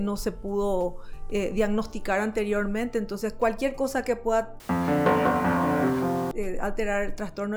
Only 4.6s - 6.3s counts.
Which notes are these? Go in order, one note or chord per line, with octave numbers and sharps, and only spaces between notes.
F2
D3
G1
G1
F2
D3
C3
F3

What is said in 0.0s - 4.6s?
no se pudo eh, diagnosticar anteriormente. Entonces, cualquier cosa que pueda